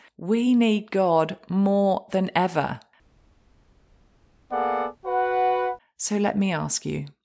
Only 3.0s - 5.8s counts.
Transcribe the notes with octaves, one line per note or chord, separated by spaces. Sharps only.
A#3 B3 G#4 A4 D5 F#5
F#4 B4 F#5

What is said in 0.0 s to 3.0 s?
We need God more than ever.